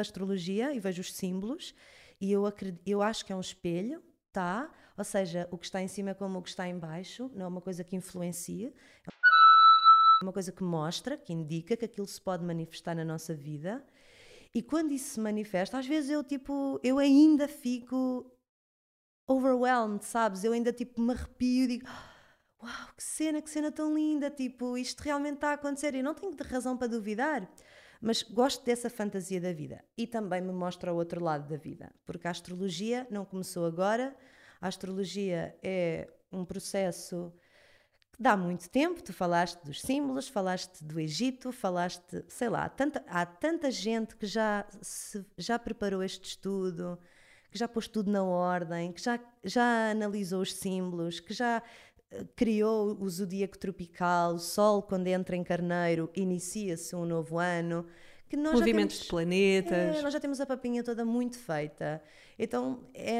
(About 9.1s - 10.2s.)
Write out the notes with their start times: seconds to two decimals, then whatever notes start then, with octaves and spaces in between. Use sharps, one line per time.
9.24 F#6
9.31 E6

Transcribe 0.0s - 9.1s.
astrologia e vejo os símbolos e eu, acredito, eu acho que é um espelho, tá? Ou seja, o que está em cima é como o que está em baixo, não é uma coisa que influencia, é